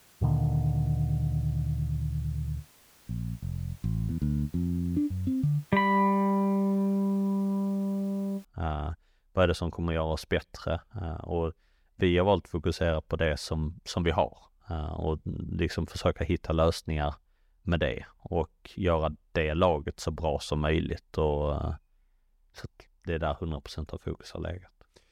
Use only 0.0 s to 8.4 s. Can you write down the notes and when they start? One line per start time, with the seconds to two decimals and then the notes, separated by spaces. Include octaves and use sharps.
0.21 D2 A#2 D3 D#3
3.09 A#1
3.42 F1
3.84 A1
4.09 E2
4.22 D2
4.54 F2
4.97 D4
5.10 F#2
5.27 C4
5.43 D3
5.73 G3 B5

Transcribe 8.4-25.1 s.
Uh, vad är det som kommer göra oss bättre? Uh, och vi har valt att fokusera på det som, som vi har uh, och liksom försöka hitta lösningar med det och göra det laget så bra som möjligt och så det är där 100% av fokus har legat.